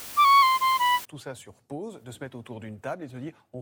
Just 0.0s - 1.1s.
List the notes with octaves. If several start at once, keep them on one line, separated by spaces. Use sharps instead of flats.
D6
C#6
C6
C6
B5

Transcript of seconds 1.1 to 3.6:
tout ça sur pause, de se mettre autour d'une table et de se dire on